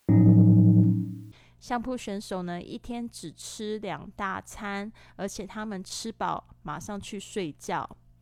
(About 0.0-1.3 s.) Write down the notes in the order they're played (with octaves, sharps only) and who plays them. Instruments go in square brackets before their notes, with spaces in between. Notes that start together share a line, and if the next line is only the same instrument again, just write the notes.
[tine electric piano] A2 F3 F#3 C#4 D#4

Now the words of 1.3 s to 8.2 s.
相扑选手呢，一天只吃两大餐，而且他们吃饱马上去睡觉。